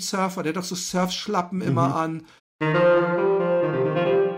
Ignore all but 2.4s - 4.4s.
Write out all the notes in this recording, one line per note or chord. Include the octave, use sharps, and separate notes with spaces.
D#3
F3
F3
G3
F3
D#3
C3
D#3
F3
G3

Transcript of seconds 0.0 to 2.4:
Surfer, der hat doch so Surfschlappen immer an.